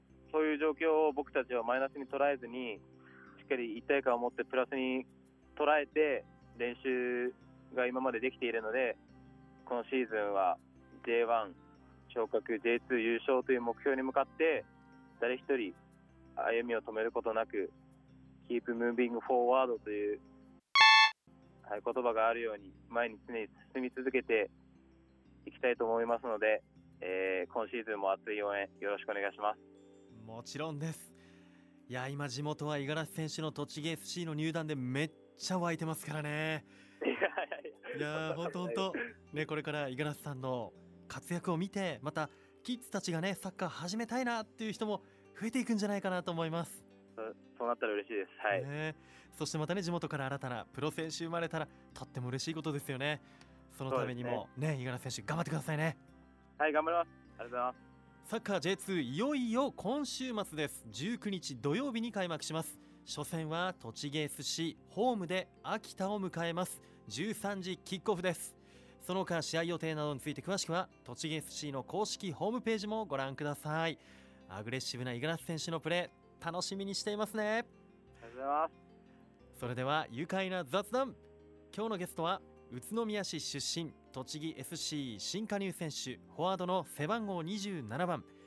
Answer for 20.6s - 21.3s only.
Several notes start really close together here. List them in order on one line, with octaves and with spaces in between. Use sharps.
C#6 C7 A5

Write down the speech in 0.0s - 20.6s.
そういう状況を僕たちはマイナスに捉えずに、しっかり一体感を持ってプラスに捉えて、練習が今までできているので、このシーズンは J1 昇格、J2 優勝という目標に向かって、誰一人歩みを止めることなく、Keep Moving Forward という